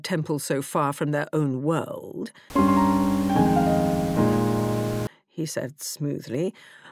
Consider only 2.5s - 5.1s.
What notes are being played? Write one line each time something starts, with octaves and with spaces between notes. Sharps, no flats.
G2 G3 C#4 C6
C6
A#5
G5
F2 D#3 G#3 G#5
G5
F5
D#5
A#2 G#3 D#4